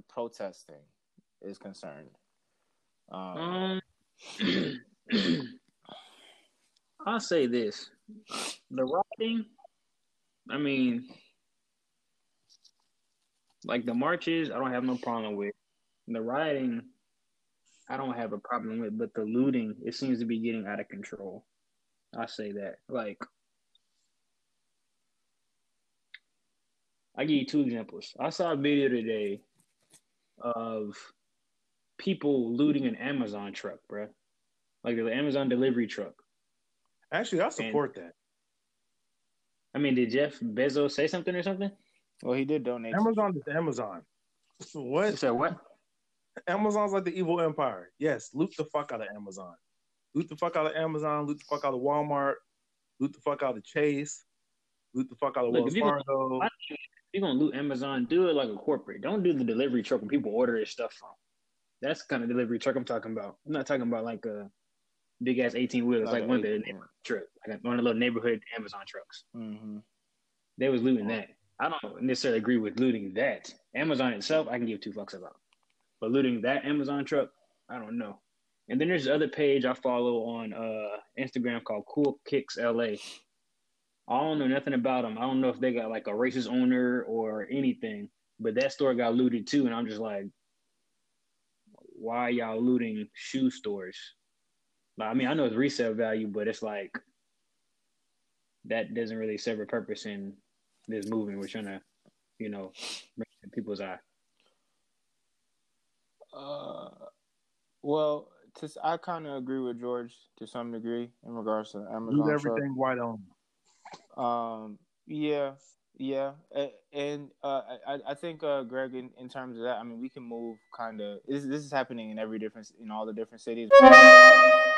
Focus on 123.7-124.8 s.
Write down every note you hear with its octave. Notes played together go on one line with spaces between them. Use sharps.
C#5
C4
D#5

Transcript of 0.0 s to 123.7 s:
protesting is concerned. Um, um I'll say this: the rioting. I mean, like the marches, I don't have no problem with. The rioting, I don't have a problem with, but the looting, it seems to be getting out of control. I say that. Like, I give you two examples. I saw a video today of people looting an Amazon truck, bro. Like the Amazon delivery truck. Actually, I support and, that. I mean, did Jeff Bezos say something or something? Well, he did donate. Amazon is Amazon. What? said what? Amazon's like the evil empire. Yes, loot the fuck out of Amazon. Loot the fuck out of Amazon. Loot the fuck out of Walmart. Loot the fuck out of Chase. Loot the fuck out of Look, Wells Fargo. You're gonna loot Amazon, do it like a corporate. Don't do the delivery truck when people order their stuff from. That's the kind of delivery truck I'm talking about. I'm not talking about like a big ass 18 wheelers, like, like one of the neighborhood truck, like one of the little neighborhood Amazon trucks. Mm-hmm. They was looting that. I don't necessarily agree with looting that. Amazon itself, I can give two fucks about. But looting that Amazon truck, I don't know. And then there's the other page I follow on uh, Instagram called Cool Kicks LA. I don't know nothing about them. I don't know if they got like a racist owner or anything, but that store got looted too. And I'm just like, why y'all looting shoe stores? I mean, I know it's resale value, but it's like that doesn't really serve a purpose in this movement we're trying to, you know, bring to people's eye. Uh, well, to, I kind of agree with George to some degree in regards to Amazon. Lose everything white on. Um, yeah, yeah, and uh, I I think uh, Greg, in, in terms of that, I mean, we can move kind of. This, this is happening in every different in all the different cities.